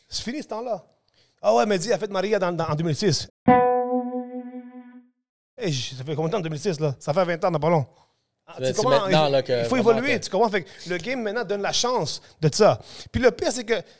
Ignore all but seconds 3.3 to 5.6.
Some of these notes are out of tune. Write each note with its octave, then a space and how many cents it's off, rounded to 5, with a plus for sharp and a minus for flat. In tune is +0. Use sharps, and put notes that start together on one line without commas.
B3 +10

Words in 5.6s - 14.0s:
Hey, ça fait combien de temps en 2006, là? Ça fait 20 ans, dans pas long. Ah, tu il, là, que il faut évoluer, tu comprends? Fait que le game, maintenant, donne la chance de ça. Puis le pire, c'est que